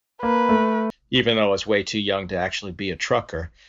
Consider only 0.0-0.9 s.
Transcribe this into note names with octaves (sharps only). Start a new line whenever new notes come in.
A#3 B4
A3